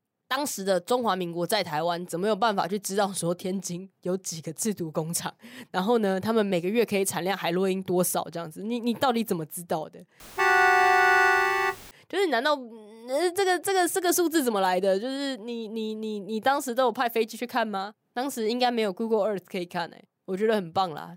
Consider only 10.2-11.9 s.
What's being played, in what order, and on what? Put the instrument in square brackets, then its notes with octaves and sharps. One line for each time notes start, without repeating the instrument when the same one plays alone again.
[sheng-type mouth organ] F#4 G4 F#5 A5